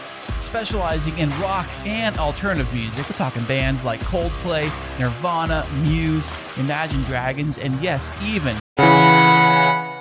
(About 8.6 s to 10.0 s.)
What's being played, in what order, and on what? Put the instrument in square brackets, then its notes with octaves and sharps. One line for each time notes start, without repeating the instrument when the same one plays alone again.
[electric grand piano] C#3 E3 [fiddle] F#5 B5